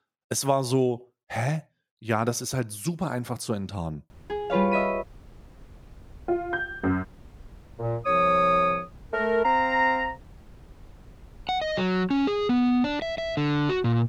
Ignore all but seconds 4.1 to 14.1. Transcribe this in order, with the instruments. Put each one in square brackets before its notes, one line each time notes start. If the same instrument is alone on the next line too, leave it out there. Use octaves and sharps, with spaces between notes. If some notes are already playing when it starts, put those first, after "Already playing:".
[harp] G#4
G3 F4 B4 C#5 F5
D#5 E5 B6 D#7
[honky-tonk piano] F4
G6
F#2
[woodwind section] A#2
C2 F3 C#5 D#6
A3 A#4
C4 F5 A#5
[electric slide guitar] F#5
D#5
F#3
C#4
G#4
B3
D4
E5
E5
D3
F#4
A#2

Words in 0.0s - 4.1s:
Es war so, hä? Ja, das ist halt super einfach zu enttarnen.